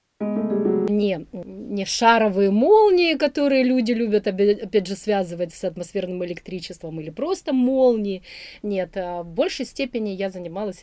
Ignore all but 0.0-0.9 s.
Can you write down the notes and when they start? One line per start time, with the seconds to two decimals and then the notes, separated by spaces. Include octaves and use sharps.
0.20 G#3 B3
0.36 A3
0.50 G3 G#4
0.65 F#3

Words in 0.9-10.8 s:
не, не шаровые молнии, которые люди любят, опять же, связывать с атмосферным электричеством, или просто молнии. Нет, а в большей степени я занималась